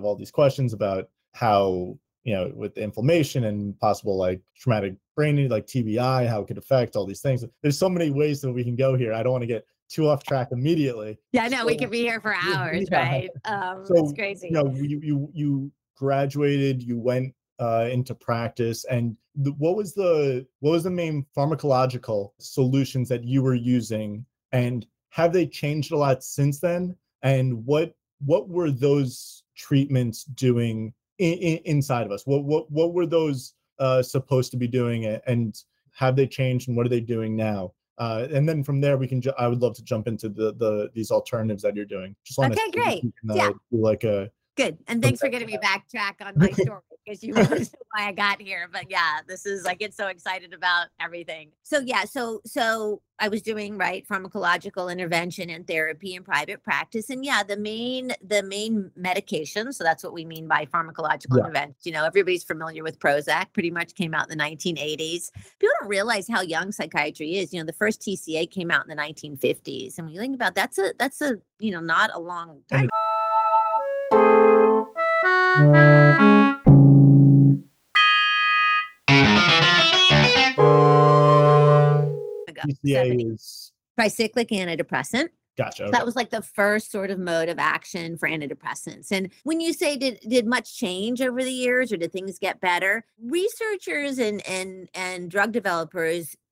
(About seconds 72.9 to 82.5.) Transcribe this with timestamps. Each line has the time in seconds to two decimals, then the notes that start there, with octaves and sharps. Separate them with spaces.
72.91 E5 A5 E6
73.78 C#5
74.11 A3 C4 G#4 A4 C5
74.97 E5
75.24 F#4
75.56 D3
75.73 E4
76.18 G#3 C#4
76.67 C#3 E3 G3 C4
77.95 D#6 G#6 A#6 B6 D#7 G7
79.09 C#3
79.24 G#2
79.36 F3
79.49 E3
79.62 F3
79.78 E4
79.93 F#4
80.10 D2
80.24 B4
80.36 C4
80.58 D3 G#4 A#4 B4 C6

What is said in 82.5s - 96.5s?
ago. TCA is tricyclic antidepressant. Gotcha. Okay. That was like the first sort of mode of action for antidepressants. And when you say did did much change over the years or did things get better? Researchers and and and drug developers